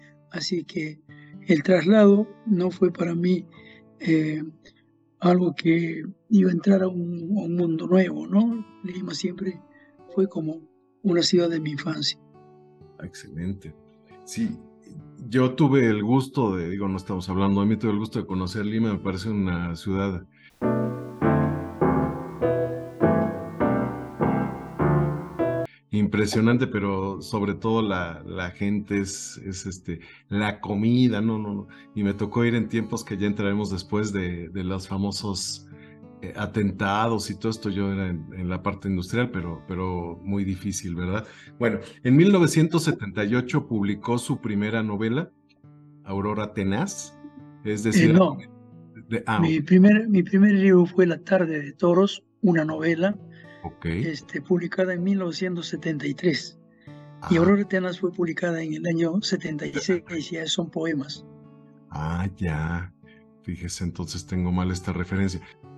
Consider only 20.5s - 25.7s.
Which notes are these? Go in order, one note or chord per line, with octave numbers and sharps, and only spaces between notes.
B2 A3 D4
F2 D3 A3 C4 E4
D2 C3 E3 G3
B2 B3 E4
G2 E3 A3 C4 E4
C2 B2 A3 D4
C2 C3 E3 A3
D2 D3 F3
B2 B3 E4